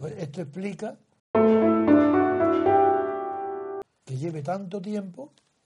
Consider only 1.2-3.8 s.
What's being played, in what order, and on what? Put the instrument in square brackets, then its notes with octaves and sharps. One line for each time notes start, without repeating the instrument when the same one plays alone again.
[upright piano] A3
E4
D4
F#4
E4
G4